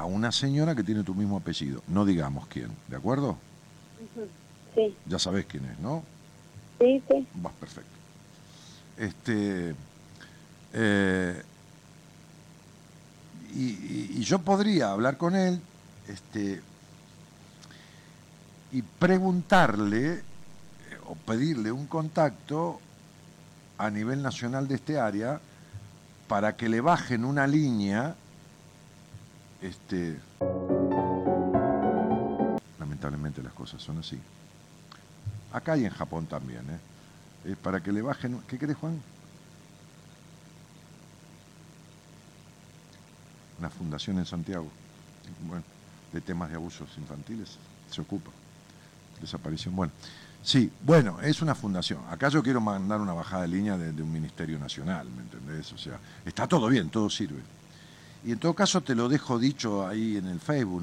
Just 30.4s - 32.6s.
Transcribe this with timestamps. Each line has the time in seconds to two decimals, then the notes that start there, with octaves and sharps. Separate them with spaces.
30.41 F#2 C#5
30.69 C#3 F#3 C#4 D5
30.91 A5
30.97 F#2 G5
31.25 C#3 F#3 C#4 F#5
31.54 C#2 E5
31.68 F#5
31.82 C#3 F#3 A3 C#4 F#5
31.97 G5
32.11 C#2 G5
32.39 C#3 F#3 A3 C#4 G5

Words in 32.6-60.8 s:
lamentablemente las cosas son así. Acá y en Japón también, ¿eh? Eh, para que le bajen. ¿Qué querés, Juan? Una fundación en Santiago, bueno, de temas de abusos infantiles, se ocupa. Desaparición, bueno. Sí, bueno, es una fundación. Acá yo quiero mandar una bajada de línea de, de un ministerio nacional, ¿me entendés? O sea, está todo bien, todo sirve. Y en todo caso te lo dejo dicho ahí en el Facebook,